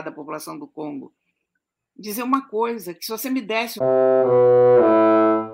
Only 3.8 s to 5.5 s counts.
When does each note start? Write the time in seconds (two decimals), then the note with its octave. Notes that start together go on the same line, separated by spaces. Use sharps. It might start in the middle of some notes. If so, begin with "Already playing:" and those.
Already playing: C3
4.24 B2
4.79 A2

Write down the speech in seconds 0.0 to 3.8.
da população do Congo, dizer uma coisa, que se você me desse